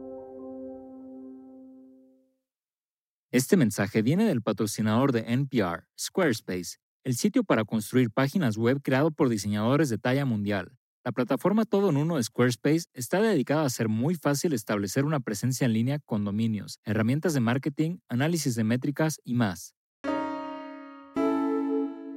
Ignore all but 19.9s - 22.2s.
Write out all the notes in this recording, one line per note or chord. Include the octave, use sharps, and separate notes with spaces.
C#4 D#4
C#4 E4 A4